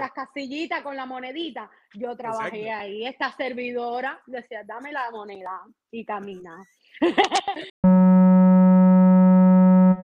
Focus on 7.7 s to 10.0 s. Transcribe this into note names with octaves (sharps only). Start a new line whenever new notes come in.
F#3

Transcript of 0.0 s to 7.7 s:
las casillitas con la monedita. Yo trabajé Exacto. ahí. Esta servidora decía, dame la moneda y camina.